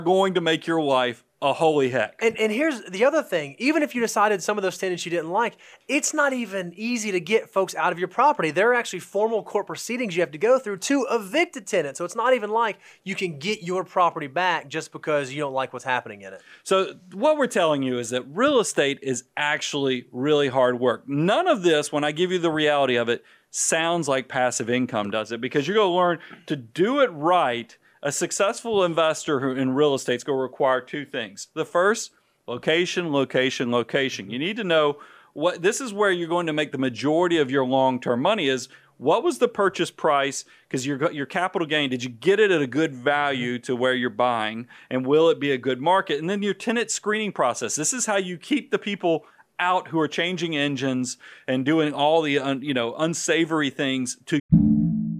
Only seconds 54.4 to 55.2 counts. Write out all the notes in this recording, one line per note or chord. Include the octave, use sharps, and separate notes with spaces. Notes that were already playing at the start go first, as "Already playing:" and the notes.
E3 A3 D4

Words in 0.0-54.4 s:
going to make your life a holy heck. And, and here's the other thing. Even if you decided some of those tenants you didn't like, it's not even easy to get folks out of your property. There are actually formal court proceedings you have to go through to evict a tenant. So it's not even like you can get your property back just because you don't like what's happening in it. So what we're telling you is that real estate is actually really hard work. None of this, when I give you the reality of it, sounds like passive income, does it? Because you're going to learn to do it right. A successful investor who in real estate is going to require two things. The first, location, location, location. You need to know what this is where you're going to make the majority of your long-term money is what was the purchase price because your your capital gain did you get it at a good value to where you're buying and will it be a good market and then your tenant screening process this is how you keep the people out who are changing engines and doing all the un, you know unsavory things to